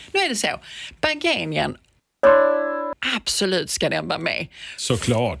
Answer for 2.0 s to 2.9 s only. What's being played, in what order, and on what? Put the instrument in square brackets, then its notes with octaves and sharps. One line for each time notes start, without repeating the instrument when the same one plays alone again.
[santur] D4 E4 [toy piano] C#5 C6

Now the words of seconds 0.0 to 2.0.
nu är det så. Bergenian,